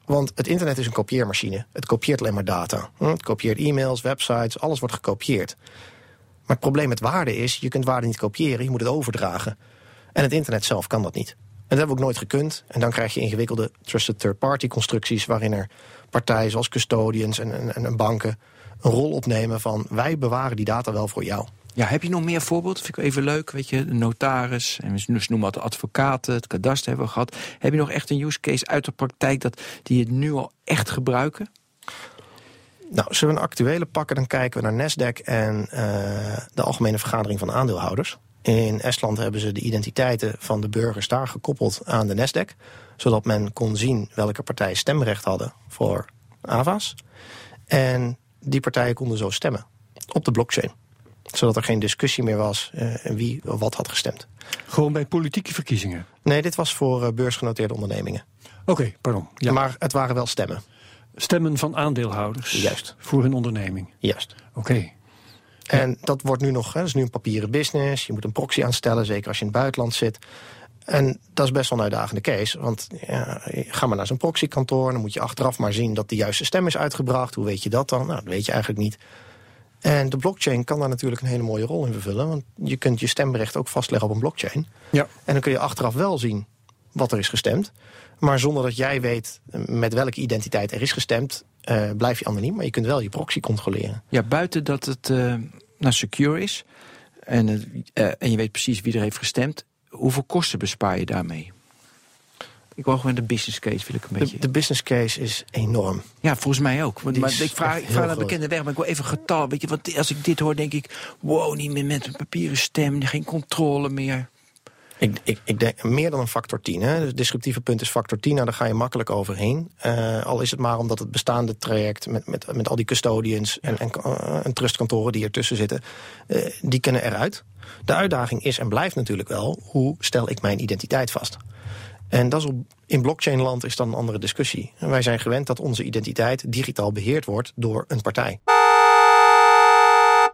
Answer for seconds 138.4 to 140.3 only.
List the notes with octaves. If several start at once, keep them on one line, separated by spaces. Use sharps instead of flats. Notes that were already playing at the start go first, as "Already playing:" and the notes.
G#4 A#4 F#5 A5